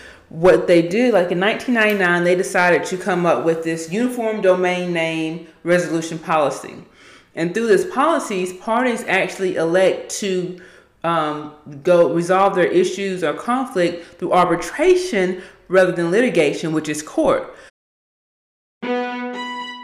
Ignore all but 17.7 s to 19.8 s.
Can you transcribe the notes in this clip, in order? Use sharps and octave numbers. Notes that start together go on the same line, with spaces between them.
B3
B5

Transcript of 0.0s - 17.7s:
What they do, like in 1999, they decided to come up with this uniform domain name resolution policy. And through this policies, parties actually elect to um, go resolve their issues or conflict through arbitration rather than litigation, which is court.